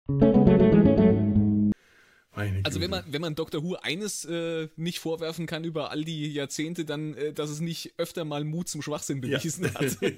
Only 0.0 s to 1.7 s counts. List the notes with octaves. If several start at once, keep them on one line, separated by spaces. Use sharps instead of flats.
C#3
A3 C#4
C#3 G#3 B3
F#3 A3
G#2 F#3 A3
E3 G#3
G#2 A3 C#4
F#3 A3
G#2
G#2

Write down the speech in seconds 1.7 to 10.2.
Also wenn man, wenn man Dr. Who eines äh, nicht vorwerfen kann über all die Jahrzehnte, dann, äh, dass es nicht öfter mal Mut zum Schwachsinn bewiesen hat.